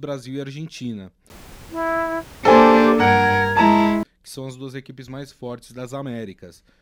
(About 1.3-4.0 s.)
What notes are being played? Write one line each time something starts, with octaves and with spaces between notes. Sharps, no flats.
E4
A#3 D4 G4 A4 C5 G#5
G2 A#4 F#5 G#6
G#3 E4 A5 A#5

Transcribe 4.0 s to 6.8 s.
que são as duas equipes mais fortes das Américas.